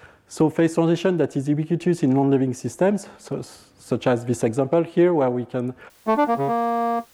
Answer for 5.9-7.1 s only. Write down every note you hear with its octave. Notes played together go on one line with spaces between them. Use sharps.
A3
D4
A#3
C#3
A#3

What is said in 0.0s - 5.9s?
So, phase transition that is ubiquitous in non living systems, so, such as this example here, where we can